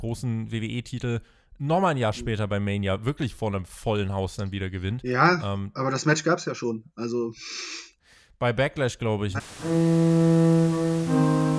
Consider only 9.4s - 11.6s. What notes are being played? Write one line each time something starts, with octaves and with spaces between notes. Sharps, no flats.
E3
E3
D#3 C4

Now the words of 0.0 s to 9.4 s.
großen WWE-Titel nochmal ein Jahr später bei Mania wirklich vor einem vollen Haus dann wieder gewinnt. Ja, ähm, aber das Match gab es ja schon. Also bei Backlash, glaube ich, ne?